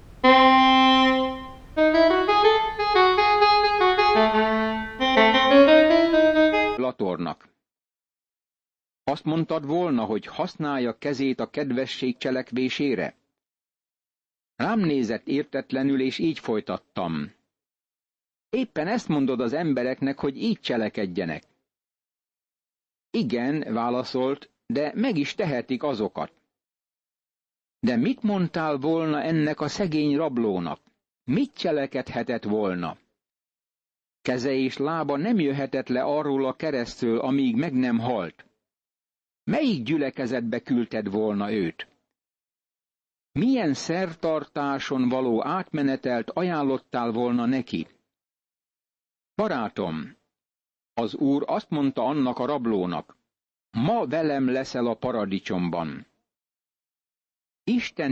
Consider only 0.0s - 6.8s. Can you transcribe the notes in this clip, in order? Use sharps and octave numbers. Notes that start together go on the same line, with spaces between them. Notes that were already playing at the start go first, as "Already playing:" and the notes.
C4
D#4
E4
F#4
G#4
A4
G#4
F#4
G#4
G#4
G#4
F#4
G#4
A3
A3
C4
A3
C4
C#4
D#4
E4
D#4
D#4
G#4